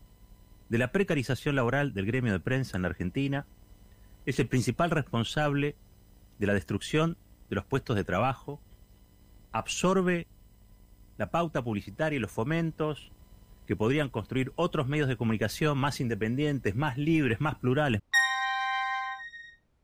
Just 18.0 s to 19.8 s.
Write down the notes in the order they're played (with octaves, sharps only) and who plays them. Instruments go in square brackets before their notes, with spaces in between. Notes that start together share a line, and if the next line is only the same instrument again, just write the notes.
[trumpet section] G5 C6 [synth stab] A#6